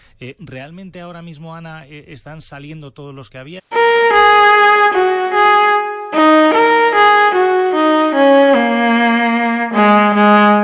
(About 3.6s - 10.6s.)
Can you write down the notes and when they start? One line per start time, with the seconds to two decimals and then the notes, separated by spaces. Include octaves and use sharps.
3.74 A#4
4.13 G#4
4.94 F#4
5.34 G#4
6.14 D#4
6.54 A#4
6.95 G#4
7.35 F#4
7.74 D#4
8.15 C#4
8.54 A#3
9.74 G#3
10.15 G#3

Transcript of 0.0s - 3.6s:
Eh, ¿Realmente ahora mismo, Ana, eh, están saliendo todos los que había?